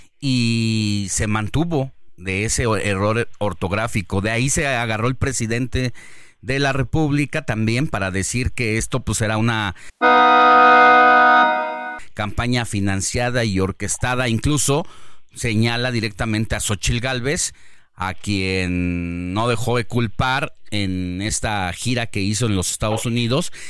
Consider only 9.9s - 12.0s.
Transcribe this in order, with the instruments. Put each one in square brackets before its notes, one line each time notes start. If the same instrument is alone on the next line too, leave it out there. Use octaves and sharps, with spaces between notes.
[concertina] B3 D#4 B4 F5 D#6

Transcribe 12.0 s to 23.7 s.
campaña financiada y orquestada, incluso señala directamente a Xochil Gálvez, a quien no dejó de culpar en esta gira que hizo en los Estados Unidos